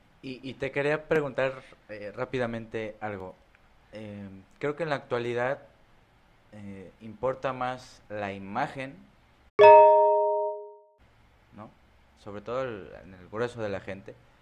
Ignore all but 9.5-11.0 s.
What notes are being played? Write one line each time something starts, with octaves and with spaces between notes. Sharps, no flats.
G#4 D#5 A#5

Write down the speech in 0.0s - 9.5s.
Y, te quería preguntar eh, rápidamente algo. Eh, creo que en la actualidad eh, importa más la imagen,